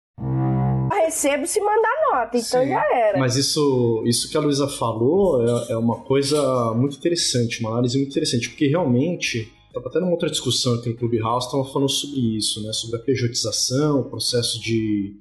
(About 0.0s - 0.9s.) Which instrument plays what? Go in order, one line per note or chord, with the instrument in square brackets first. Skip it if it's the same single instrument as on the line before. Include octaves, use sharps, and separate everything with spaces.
[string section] C2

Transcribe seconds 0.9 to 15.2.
recebo se mandar nota. Então Sim. já era. Mas isso, isso que a Luísa falou é, é uma coisa muito interessante, uma análise muito interessante, porque realmente Estava até numa outra discussão aqui no Clubhouse, estava falando sobre isso, né? Sobre a pejotização, o processo de